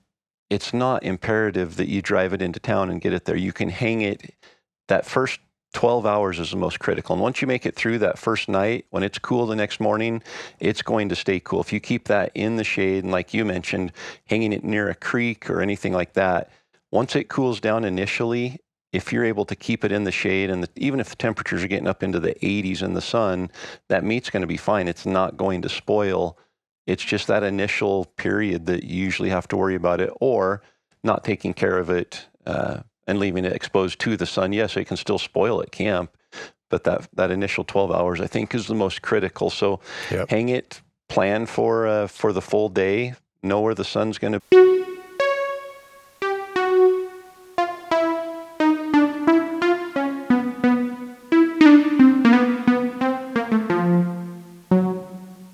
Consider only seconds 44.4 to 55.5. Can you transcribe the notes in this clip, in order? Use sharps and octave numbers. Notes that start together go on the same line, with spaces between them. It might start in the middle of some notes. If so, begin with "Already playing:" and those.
F#4
C#5
G4
F#4
F4
E4
D#4
D4
E4
F4
C#4
B3
B3
E4
D#4
D4
C4
A#3
B3
B3
C4
A#3
A3
F3
F#3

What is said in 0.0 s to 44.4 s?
it's not imperative that you drive it into town and get it there. You can hang it that first 12 hours is the most critical. And once you make it through that first night, when it's cool the next morning, it's going to stay cool. If you keep that in the shade, and like you mentioned, hanging it near a creek or anything like that, once it cools down initially, if you're able to keep it in the shade, and the, even if the temperatures are getting up into the 80s in the sun, that meat's going to be fine. It's not going to spoil. It's just that initial period that you usually have to worry about it or not taking care of it. Uh, and leaving it exposed to the sun, yes, it can still spoil at camp, but that that initial 12 hours I think is the most critical. So yep. hang it, plan for uh, for the full day, know where the sun's going to